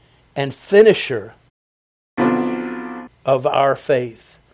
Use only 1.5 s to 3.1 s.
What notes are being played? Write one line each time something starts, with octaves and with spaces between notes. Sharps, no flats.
B1 B2 D3 F3 C4 D4